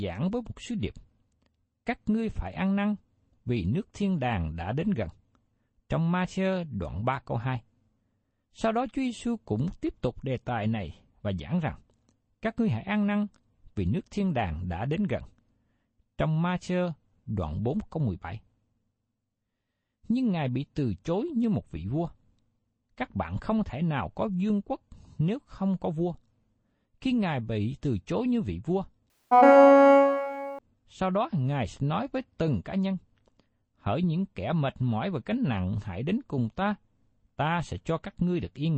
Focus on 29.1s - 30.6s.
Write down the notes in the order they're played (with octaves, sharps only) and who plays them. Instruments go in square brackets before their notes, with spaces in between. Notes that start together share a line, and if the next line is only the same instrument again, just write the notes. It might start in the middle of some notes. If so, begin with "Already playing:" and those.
[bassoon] B3
C#4